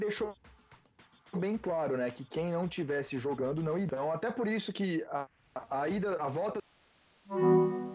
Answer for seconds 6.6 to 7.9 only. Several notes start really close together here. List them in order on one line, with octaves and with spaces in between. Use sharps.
G3 F#4 E3 B3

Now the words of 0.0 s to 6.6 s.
deixou bem claro, né, que quem não tivesse jogando não irão. Até por isso que a, a ida, a volta